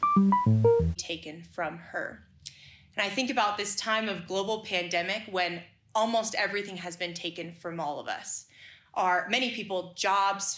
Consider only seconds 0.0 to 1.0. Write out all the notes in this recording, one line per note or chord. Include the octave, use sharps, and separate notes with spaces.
D6
G3
B5
A2
A#4
E2